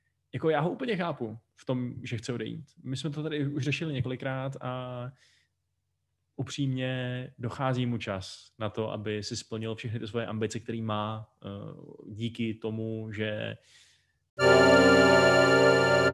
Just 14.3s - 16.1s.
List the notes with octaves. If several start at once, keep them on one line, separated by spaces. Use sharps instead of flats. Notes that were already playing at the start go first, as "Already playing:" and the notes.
F#2 C3 D5 F6